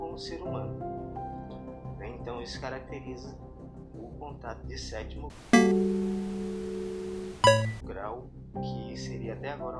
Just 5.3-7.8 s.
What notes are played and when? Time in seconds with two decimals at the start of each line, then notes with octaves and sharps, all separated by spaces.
5.53 G3 A#3 F#4 A4 B6
7.44 A2 C#5 B5 B6